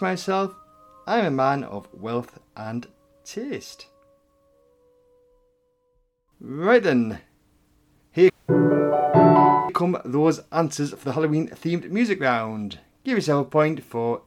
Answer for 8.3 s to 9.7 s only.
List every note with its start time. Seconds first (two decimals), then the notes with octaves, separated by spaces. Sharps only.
8.48 D3 F#3 D4 B4
8.70 A4 D5
8.92 D5 F#5
9.14 D3 F#3 D4 E5 A5
9.36 F#5 B5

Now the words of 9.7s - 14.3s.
come those answers for the Halloween themed music round. Give yourself a point for